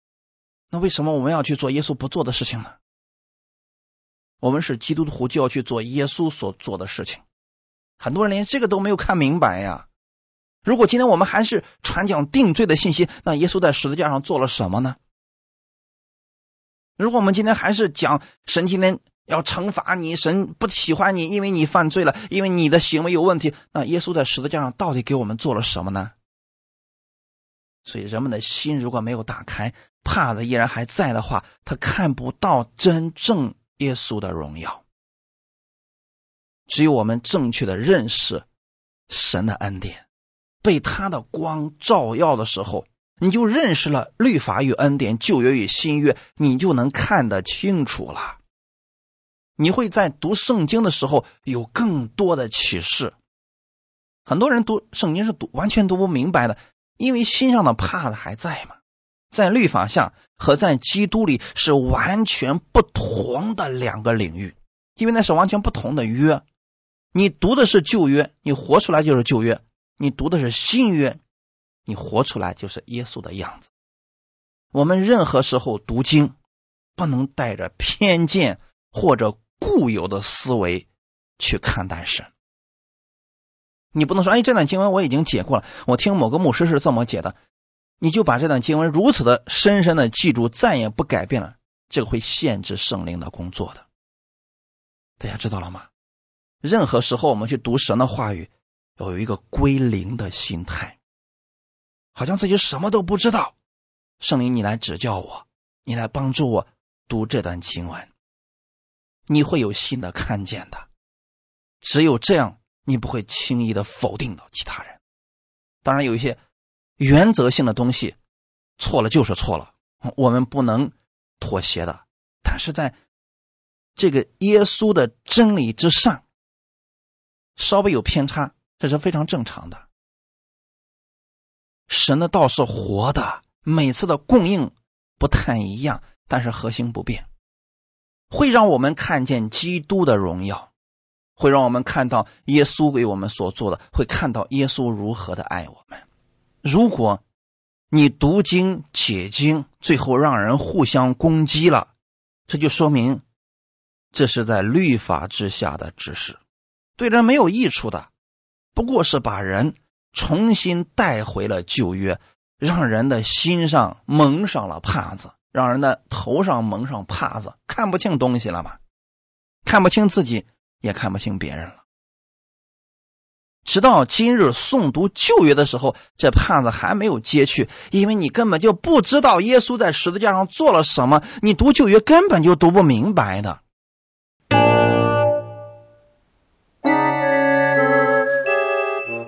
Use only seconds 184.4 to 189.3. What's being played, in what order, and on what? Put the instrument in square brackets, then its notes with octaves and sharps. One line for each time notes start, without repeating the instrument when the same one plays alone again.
[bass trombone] A#1 [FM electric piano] A2 G#5 [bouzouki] D4
[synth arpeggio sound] C#3 C#4 B6 [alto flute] D#4 [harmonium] D5 F#5 A5
[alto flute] C#5
[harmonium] C4 A4
[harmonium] G4 G#4 E5 [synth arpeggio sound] E7
[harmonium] A#2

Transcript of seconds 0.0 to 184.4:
那为什么我们要去做耶稣不做的事情呢？我们是基督徒，就要去做耶稣所做的事情。很多人连这个都没有看明白呀。如果今天我们还是传讲定罪的信息，那耶稣在十字架上做了什么呢？如果我们今天还是讲神今天要惩罚你，神不喜欢你，因为你犯罪了，因为你的行为有问题，那耶稣在十字架上到底给我们做了什么呢？所以，人们的心如果没有打开，帕子依然还在的话，他看不到真正耶稣的荣耀。只有我们正确的认识神的恩典，被他的光照耀的时候，你就认识了律法与恩典、旧约与新约，你就能看得清楚了。你会在读圣经的时候有更多的启示。很多人读圣经是读完全读不明白的。因为心上的怕的还在嘛。在律法下和在基督里是完全不同的两个领域，因为那是完全不同的约。你读的是旧约，你活出来就是旧约；你读的是新约，你活出来就是耶稣的样子。我们任何时候读经，不能带着偏见或者固有的思维去看待神。你不能说：“哎，这段经文我已经解过了，我听某个牧师是这么解的。”你就把这段经文如此的深深的记住，再也不改变了，这个会限制圣灵的工作的。大家知道了吗？任何时候我们去读神的话语，要有一个归零的心态，好像自己什么都不知道。圣灵，你来指教我，你来帮助我读这段经文，你会有新的看见的。只有这样，你不会轻易的否定到其他人。当然，有一些。原则性的东西，错了就是错了，我们不能妥协的。但是在这个耶稣的真理之上，稍微有偏差，这是非常正常的。神的道是活的，每次的供应不太一样，但是核心不变，会让我们看见基督的荣耀，会让我们看到耶稣为我们所做的，会看到耶稣如何的爱我们。如果你读经解经，最后让人互相攻击了，这就说明这是在律法之下的知识，对人没有益处的。不过是把人重新带回了旧约，让人的心上蒙上了帕子，让人的头上蒙上帕子，看不清东西了嘛？看不清自己，也看不清别人了。直到今日诵读旧约的时候，这帕子还没有揭去，因为你根本就不知道耶稣在十字架上做了什么，你读旧约根本就读不明白的，